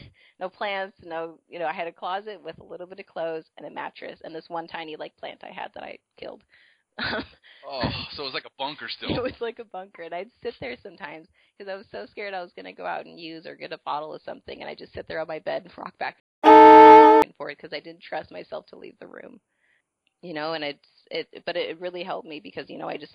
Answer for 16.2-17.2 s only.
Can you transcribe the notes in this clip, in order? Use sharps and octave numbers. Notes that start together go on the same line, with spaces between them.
D#4 A4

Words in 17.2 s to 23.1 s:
and forth because I didn't trust myself to leave the room. You know, and it's it but it really helped me because you know, I just